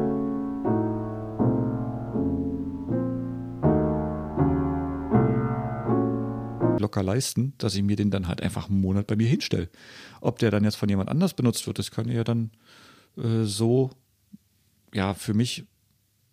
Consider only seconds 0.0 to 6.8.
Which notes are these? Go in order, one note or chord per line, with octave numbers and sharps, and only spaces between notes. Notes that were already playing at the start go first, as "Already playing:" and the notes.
Already playing: C#3 A3 C#4 F#4
A2 A3 D#4 F#4
C2 A#2 A3 C4 D#4
F2 C#3 A3
A#2 F3 C4
D#2 D#3 A3 D#4 F#4
D#2 C#3 F#3
C2 A#2 A3
A#2 A3 C#4 F#4
A#2 F3 C4 D#4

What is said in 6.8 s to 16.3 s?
locker leisten, dass ich mir den dann halt einfach einen Monat bei mir hinstelle. Ob der dann jetzt von jemand anders benutzt wird, das kann ja dann äh, so, ja, für mich